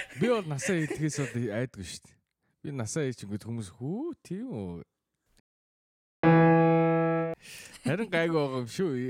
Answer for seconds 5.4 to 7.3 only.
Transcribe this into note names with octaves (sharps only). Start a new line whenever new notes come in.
E3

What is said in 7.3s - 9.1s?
Харин гайгүй байгаа юм шүү